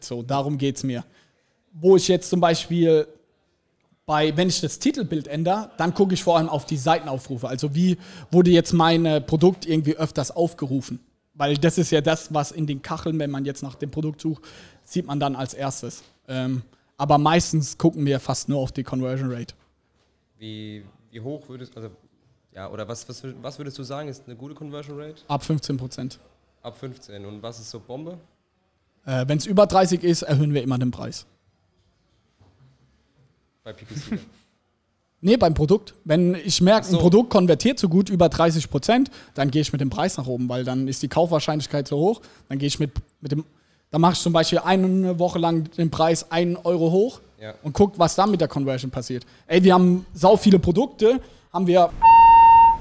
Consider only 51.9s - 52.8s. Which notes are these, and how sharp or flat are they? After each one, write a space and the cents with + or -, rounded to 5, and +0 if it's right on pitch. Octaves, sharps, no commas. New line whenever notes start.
A#5 -30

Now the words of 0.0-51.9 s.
So, darum geht es mir. Wo ich jetzt zum Beispiel bei, wenn ich das Titelbild ändere, dann gucke ich vor allem auf die Seitenaufrufe. Also wie wurde jetzt mein äh, Produkt irgendwie öfters aufgerufen? Weil das ist ja das, was in den Kacheln, wenn man jetzt nach dem Produkt sucht, sieht man dann als erstes. Ähm, aber meistens gucken wir fast nur auf die Conversion Rate. Wie, wie hoch würdest also ja, oder was, was, was würdest du sagen, ist eine gute Conversion Rate? Ab 15 Prozent. Ab 15. Und was ist so Bombe? Äh, wenn es über 30 ist, erhöhen wir immer den Preis. Bei PPC? nee, beim Produkt. Wenn ich merke, so. ein Produkt konvertiert so gut über 30 Prozent, dann gehe ich mit dem Preis nach oben, weil dann ist die Kaufwahrscheinlichkeit so hoch. Dann gehe ich mit, mit dem, dann mache ich zum Beispiel eine Woche lang den Preis 1 Euro hoch ja. und gucke, was dann mit der Conversion passiert. Ey, wir haben sau viele Produkte, haben wir